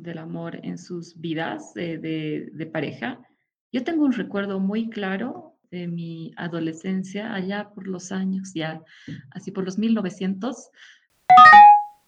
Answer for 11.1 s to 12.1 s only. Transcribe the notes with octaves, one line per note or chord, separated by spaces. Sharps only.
F#5
D#6
A#6
G#5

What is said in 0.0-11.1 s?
del amor en sus vidas de, pareja. Yo tengo un recuerdo muy claro de mi adolescencia, allá por los años, ya así por los 1900,